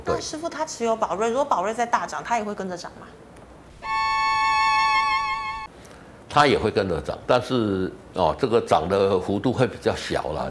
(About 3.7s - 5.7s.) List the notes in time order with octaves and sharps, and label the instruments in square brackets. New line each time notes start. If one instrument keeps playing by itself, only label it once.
[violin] A5 C#6